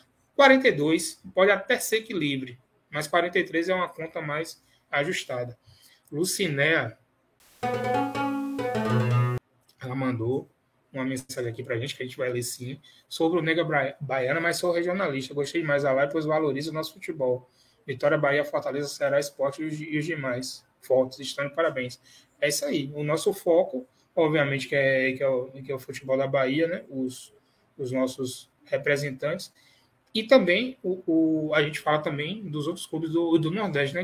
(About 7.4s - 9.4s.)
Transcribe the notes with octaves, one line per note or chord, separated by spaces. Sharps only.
B3
B3
B3
C#4
C#4
B3
A3
A2
B2
B2
B2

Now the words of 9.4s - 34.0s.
ela mandou uma mensagem aqui para a gente, que a gente vai ler sim, sobre o Nega Baiana, mas sou regionalista. Gostei mais da live, pois valoriza o nosso futebol. Vitória, Bahia, Fortaleza, Ceará, Esporte e os demais fortes. Estão de parabéns. É isso aí. O nosso foco, obviamente, que é, que é, o, que é o futebol da Bahia, né? Os, os nossos representantes. E também o, o, a gente fala também dos outros clubes do, do Nordeste, né?